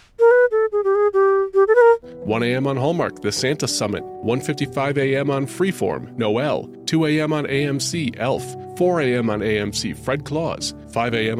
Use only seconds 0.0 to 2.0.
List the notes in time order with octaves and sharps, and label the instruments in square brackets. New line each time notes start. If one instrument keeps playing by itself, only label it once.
[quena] A#4
B4
A4
G#4
G4
G#4
G4
G4
A4
B4
A#4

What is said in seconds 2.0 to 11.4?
1 a.m. on Hallmark, The Santa Summit. 1:55 a.m. on Freeform, Noel. 2 a.m. on AMC, Elf. 4 a.m. on AMC, Fred Claus. 5 a.m.